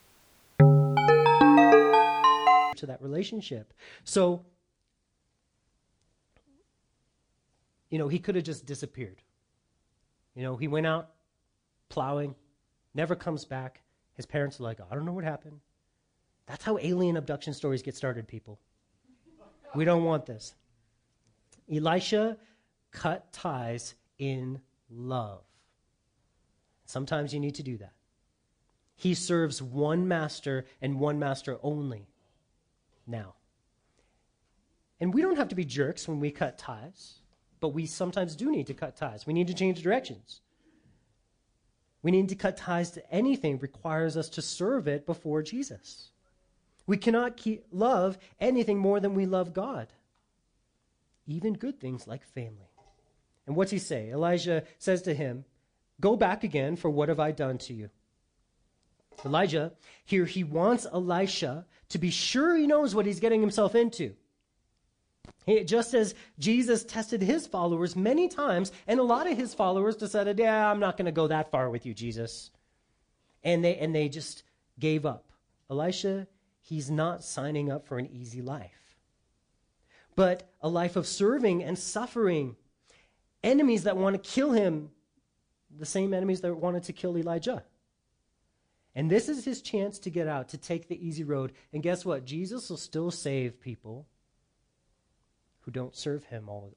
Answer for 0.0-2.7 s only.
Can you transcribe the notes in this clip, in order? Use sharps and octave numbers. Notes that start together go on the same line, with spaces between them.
D3
G#5
A#4
A#5
D4
F5
A4
A5
C6
F#5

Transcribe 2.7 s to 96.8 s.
to that relationship. So, you know, he could have just disappeared. You know, he went out plowing, never comes back. His parents are like, I don't know what happened. That's how alien abduction stories get started, people. We don't want this. Elisha cut ties in love. Sometimes you need to do that. He serves one master and one master only now. And we don't have to be jerks when we cut ties, but we sometimes do need to cut ties. We need to change directions. We need to cut ties to anything requires us to serve it before Jesus. We cannot keep, love anything more than we love God, even good things like family. And what's he say? Elijah says to him, Go back again, for what have I done to you? Elijah, here he wants Elisha to be sure he knows what he's getting himself into. He, just as Jesus tested his followers many times, and a lot of his followers decided, yeah, I'm not going to go that far with you, Jesus. And they, and they just gave up. Elisha he's not signing up for an easy life, but a life of serving and suffering. Enemies that want to kill him, the same enemies that wanted to kill Elijah. And this is his chance to get out, to take the easy road. And guess what? Jesus will still save people who don't serve him all,